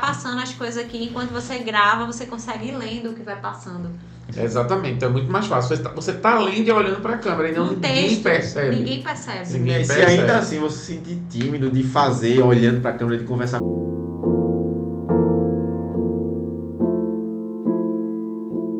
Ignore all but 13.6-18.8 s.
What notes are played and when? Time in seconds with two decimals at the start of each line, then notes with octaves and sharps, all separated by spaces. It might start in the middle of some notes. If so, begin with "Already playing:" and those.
Already playing: F2 E3 A#3 F4 A4
14.23 F2 E3 A#3 F4 A4
15.09 F2 E3 A#3 F4 A4
15.94 F2 E3 A#3 F4 A4
16.80 F3 A3 E4
17.65 F3 A3 E4
18.50 F3 A3 E4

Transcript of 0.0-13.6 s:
passando as coisas aqui, enquanto você grava, você consegue ir lendo o que vai passando. Exatamente, então é muito mais fácil. Você está você tá lendo e olhando para a câmera e não um ninguém texto, percebe. Ninguém percebe. Ninguém se percebe. ainda assim você se sentir tímido de fazer, olhando para a câmera, de conversar